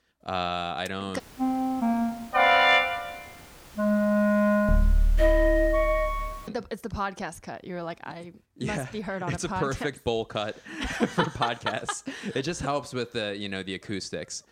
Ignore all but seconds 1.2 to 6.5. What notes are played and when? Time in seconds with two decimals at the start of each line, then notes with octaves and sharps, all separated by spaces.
1.40 C4
1.82 A#3
2.35 C4 B4 D5 F5 F#5
3.77 G#3
4.69 D1
5.19 E4 D#5
5.74 C#6